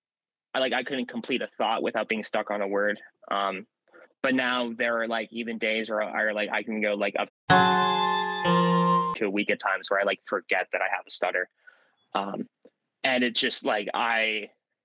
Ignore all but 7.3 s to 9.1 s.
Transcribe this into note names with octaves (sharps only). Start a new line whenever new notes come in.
F#3 G#4 A5 C6
F3 A#4 C6